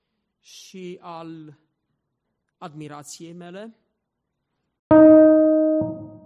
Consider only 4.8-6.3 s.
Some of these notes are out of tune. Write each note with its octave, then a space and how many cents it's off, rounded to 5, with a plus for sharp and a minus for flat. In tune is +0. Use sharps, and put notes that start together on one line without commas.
D#4 +5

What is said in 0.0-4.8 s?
și al admirației mele.